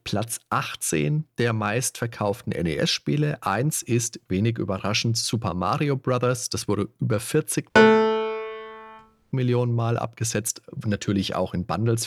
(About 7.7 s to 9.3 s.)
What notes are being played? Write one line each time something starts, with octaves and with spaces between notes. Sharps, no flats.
A3 F#6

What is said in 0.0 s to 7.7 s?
Platz 18 der meistverkauften NES-Spiele. Eins ist, wenig überraschend, Super Mario Bros. Das wurde über 40